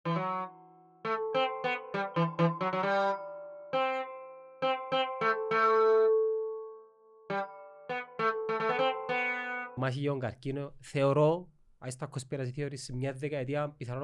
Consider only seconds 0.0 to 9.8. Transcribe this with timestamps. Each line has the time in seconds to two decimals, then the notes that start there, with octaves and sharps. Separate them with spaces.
0.05 E3
0.16 F#3
1.05 A3
1.34 C4
1.64 B3
1.94 G3
2.16 E3
2.39 E3
2.61 F#3
2.73 F#3
2.83 G3
3.73 C4
4.62 C4
4.92 C4
5.21 A3
5.51 A3
7.30 G3
7.89 B3
8.19 A3
8.49 A3
8.60 A3
8.69 B3
8.79 C4
9.09 B3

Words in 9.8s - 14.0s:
μάχη για τον καρκίνο. Θεωρώ, αν στα κοσπέραση θεωρείς, σε μια δεκαετία πιθανόν